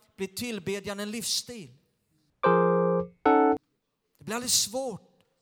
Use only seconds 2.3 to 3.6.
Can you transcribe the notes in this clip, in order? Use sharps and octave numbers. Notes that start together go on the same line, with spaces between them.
F3 G#4 A#4 C5 D6
C#4 D#4 A4 F#5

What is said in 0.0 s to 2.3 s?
blir tillbedjan en livsstil.